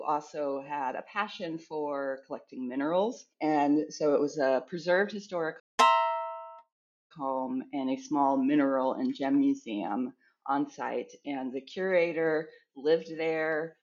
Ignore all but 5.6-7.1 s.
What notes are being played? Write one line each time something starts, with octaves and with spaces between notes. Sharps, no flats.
E5 A#5 C6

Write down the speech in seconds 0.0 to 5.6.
also had a passion for collecting minerals. And so it was a preserved historic